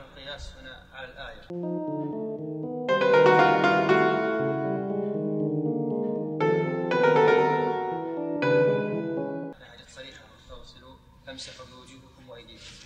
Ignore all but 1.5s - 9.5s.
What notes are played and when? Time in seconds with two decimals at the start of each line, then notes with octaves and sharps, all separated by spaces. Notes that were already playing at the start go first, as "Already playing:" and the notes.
Already playing: F3
1.63 D#4
1.88 D3
2.13 A3
2.39 D#3
2.63 B3
2.89 G3 C5
3.01 B4
3.13 D#4 A#4
3.26 F#4
3.39 G3 F4
3.64 E4 F4
3.89 A3 F#4
4.14 E4
4.39 C#3
4.65 G3
4.90 G#3
5.14 D#3
5.40 D3
5.66 A#3
5.91 G#3
6.16 D#3
6.40 F3 A4
6.66 C4
6.91 B3 B4
7.03 A#4
7.16 F#4 A4
7.28 A#4
7.41 B3
7.67 F#4
7.92 E3
8.17 D4
8.42 C#3 B4
8.67 G#3
8.92 E3
9.17 C#4